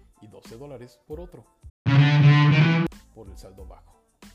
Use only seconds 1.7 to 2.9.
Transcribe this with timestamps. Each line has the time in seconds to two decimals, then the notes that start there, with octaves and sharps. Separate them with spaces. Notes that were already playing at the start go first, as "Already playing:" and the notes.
1.87 C#3
1.95 D3
2.22 D3
2.51 D#3
2.61 E3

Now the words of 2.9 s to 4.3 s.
por el saldo bajo.